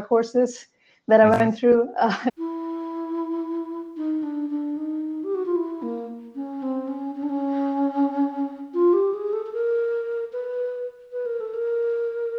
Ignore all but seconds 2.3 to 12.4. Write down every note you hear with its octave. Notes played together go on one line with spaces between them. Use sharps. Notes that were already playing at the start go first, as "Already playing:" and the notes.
E4
D#4
D4
D4
D#4
G4
F#4
F4
E4
A#3
C#4
C4
C#4
C#4
D4
C#4
F4
G4
G#4
A4
A4
A#4
B4
B4
A#4
A4
A#4